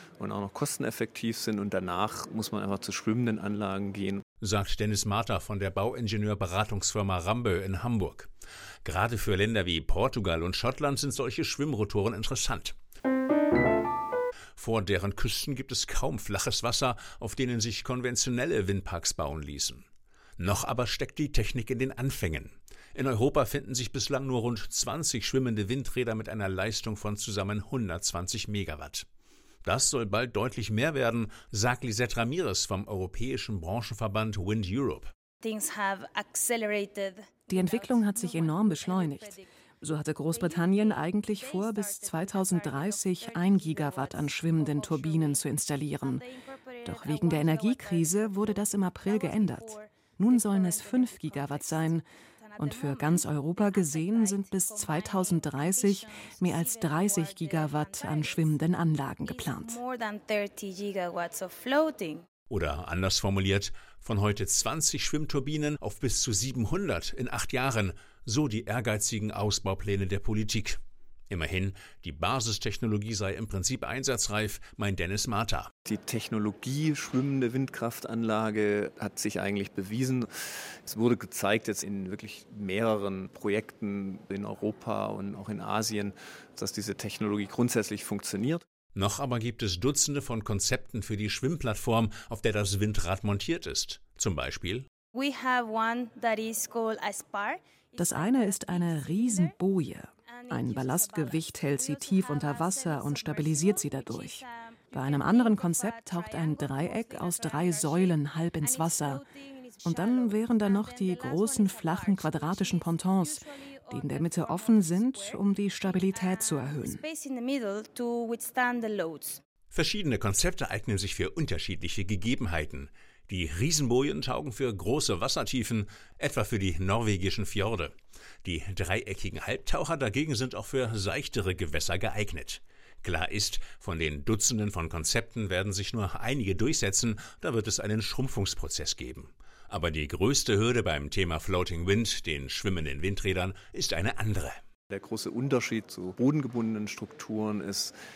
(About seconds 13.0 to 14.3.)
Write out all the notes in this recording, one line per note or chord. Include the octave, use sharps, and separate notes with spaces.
C4
D4 D#4
C#2 B2 D#4 B6
A3 C#4 F4 A4 E5
A5 D6
B4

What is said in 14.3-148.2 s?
Vor deren Küsten gibt es kaum flaches Wasser, auf denen sich konventionelle Windparks bauen ließen. Noch aber steckt die Technik in den Anfängen. In Europa finden sich bislang nur rund 20 schwimmende Windräder mit einer Leistung von zusammen 120 Megawatt. Das soll bald deutlich mehr werden, sagt Lisette Ramirez vom europäischen Branchenverband Wind Europe. Die Entwicklung hat sich enorm beschleunigt. So hatte Großbritannien eigentlich vor, bis 2030 ein Gigawatt an schwimmenden Turbinen zu installieren. Doch wegen der Energiekrise wurde das im April geändert. Nun sollen es 5 Gigawatt sein. Und für ganz Europa gesehen sind bis 2030 mehr als 30 Gigawatt an schwimmenden Anlagen geplant. Oder anders formuliert, von heute 20 Schwimmturbinen auf bis zu 700 in acht Jahren, so die ehrgeizigen Ausbaupläne der Politik. Immerhin, die Basistechnologie sei im Prinzip einsatzreif, meint Dennis Marta. Die Technologie schwimmende Windkraftanlage hat sich eigentlich bewiesen. Es wurde gezeigt jetzt in wirklich mehreren Projekten in Europa und auch in Asien, dass diese Technologie grundsätzlich funktioniert. Noch aber gibt es Dutzende von Konzepten für die Schwimmplattform, auf der das Windrad montiert ist. Zum Beispiel das eine ist eine Riesenboje. Ein Ballastgewicht hält sie tief unter Wasser und stabilisiert sie dadurch. Bei einem anderen Konzept taucht ein Dreieck aus drei Säulen halb ins Wasser. Und dann wären da noch die großen, flachen, quadratischen Pontons, die in der Mitte offen sind, um die Stabilität zu erhöhen. Verschiedene Konzepte eignen sich für unterschiedliche Gegebenheiten. Die Riesenbojen taugen für große Wassertiefen, etwa für die norwegischen Fjorde. Die dreieckigen Halbtaucher dagegen sind auch für seichtere Gewässer geeignet. Klar ist, von den Dutzenden von Konzepten werden sich nur einige durchsetzen, da wird es einen Schrumpfungsprozess geben. Aber die größte Hürde beim Thema Floating Wind, den schwimmenden Windrädern, ist eine andere. Der große Unterschied zu bodengebundenen Strukturen ist,